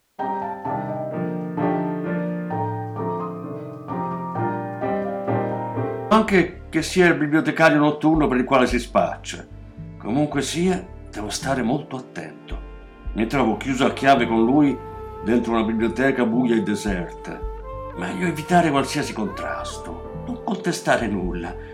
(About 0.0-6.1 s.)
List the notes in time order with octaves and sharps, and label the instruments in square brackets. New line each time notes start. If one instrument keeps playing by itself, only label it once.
[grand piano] G3 C4 G4 [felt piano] G5 A#5
[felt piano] F5 A5
[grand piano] C3 D#3 G3 D4 G4 [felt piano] F5 A5
[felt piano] D#5 G5
[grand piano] D3 F3 A#3
[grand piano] D3 F3 A3 D#4 G4 [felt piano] F5 A5
[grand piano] F3 A#3 D4 F4
[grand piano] A2 A3 D4 [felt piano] G5 A#5
[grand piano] D3 F3 A3 C4 [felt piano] A#5 D6
[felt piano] C6 D#6
[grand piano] C3 D#3 A3 D4
[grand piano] C3 F3 C4 G4 [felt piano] A#5 D6
[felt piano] A#5 D6
[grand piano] A#2 G3 D4 F4 [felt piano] G5 A#5
[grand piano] G3 C4 G4 [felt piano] D#5 G5
[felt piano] D5 F5
[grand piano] A#2 G3 C4 D#4 G4 [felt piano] F5 A5
[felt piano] G5 A#5
[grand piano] A#2 A3 C4 G4